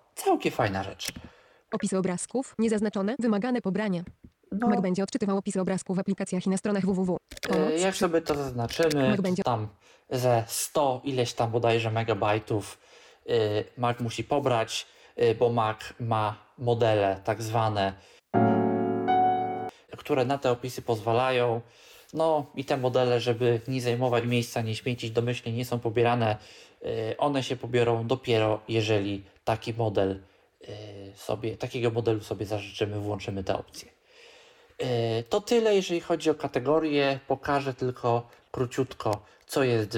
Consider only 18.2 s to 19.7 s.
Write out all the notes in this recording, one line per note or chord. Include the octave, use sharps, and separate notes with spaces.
A2 F#3 A#3 C#4 F5
F#5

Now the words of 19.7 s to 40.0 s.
które na te opisy pozwalają. No i te modele, żeby nie zajmować miejsca, nie śmiecić domyślnie, nie są pobierane. Y, One się pobiorą dopiero, jeżeli taki model y, sobie, takiego modelu sobie zażyczymy, włączymy te opcje. E, To tyle, jeżeli chodzi o kategorie. Pokażę tylko króciutko, co jest